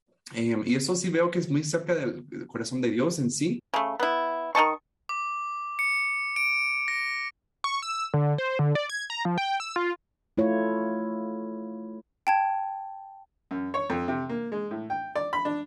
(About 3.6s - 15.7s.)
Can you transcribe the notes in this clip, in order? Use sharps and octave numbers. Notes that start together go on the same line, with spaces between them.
C#3 A3
B3 E4
D#3 D#5 A5 C#6
D6
C#7
D7
A#6
C#6
E6
D3
C5
D3
D5
G#6
A#5
F3
G5
E6
F4
A3 E4 F4 C#5
G5 A5 G#6
F#2
C#5
F2
C3
A#3
G#3
A2
G5
D5
B5
D4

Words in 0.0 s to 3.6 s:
Eh, y eso sí veo que es muy cerca del corazón de Dios en sí,